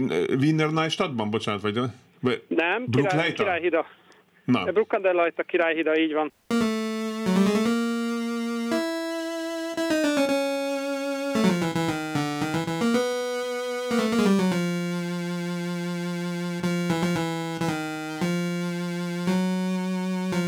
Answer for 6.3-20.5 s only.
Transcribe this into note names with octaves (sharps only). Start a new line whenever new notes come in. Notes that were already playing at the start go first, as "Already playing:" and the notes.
A#3
A3
F#3
G3
G#3
A3
A#3
E4
E4
D#4
D4
C#4
C#4
A3
F#3
F3
E3
E3
D#3
D3
D#3
E3
E3
A#3
B3
A#3
A3
A#3
G#3
G3
F#3
F3
F3
E3
F3
E3
E3
D#3
F3
F#3
F3